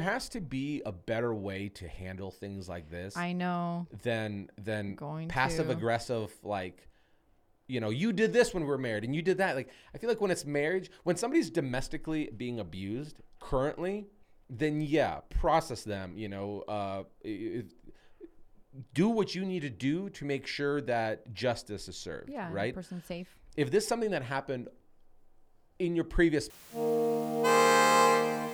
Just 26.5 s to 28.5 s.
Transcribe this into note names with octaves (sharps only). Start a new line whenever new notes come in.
D#3 A#3
G3 G#4 C5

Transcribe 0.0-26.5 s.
has to be a better way to handle things like this I know. than than Going passive to. aggressive like you know you did this when we were married and you did that like i feel like when it's marriage when somebody's domestically being abused currently then yeah process them you know uh i- i- do what you need to do to make sure that justice is served Yeah. right Person safe. if this is something that happened in your previous